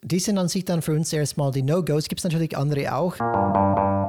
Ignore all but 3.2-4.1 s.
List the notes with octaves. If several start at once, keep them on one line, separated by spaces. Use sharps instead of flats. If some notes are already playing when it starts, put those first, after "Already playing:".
Already playing: A#2 A#3
G2
G2
G2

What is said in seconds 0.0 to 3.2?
Die sind an sich dann für uns erstmal die No-Gos. Gibt es natürlich andere auch.